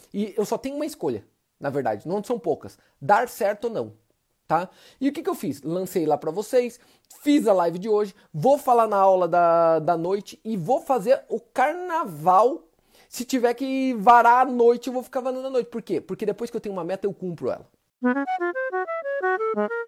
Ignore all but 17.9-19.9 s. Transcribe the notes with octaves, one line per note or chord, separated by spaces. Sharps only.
B3
C#4
F#5
F4
C5
F#4
E5
C#5
F#4
A4
G#3
A#4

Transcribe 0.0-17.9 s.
e eu só tenho uma escolha, na verdade, não são poucas, dar certo ou não tá? E o que, que eu fiz? Lancei lá para vocês, fiz a live de hoje, vou falar na aula da, da noite e vou fazer o carnaval. Se tiver que varar a noite, eu vou ficar varando a noite. Por quê? Porque depois que eu tenho uma meta, eu cumpro ela.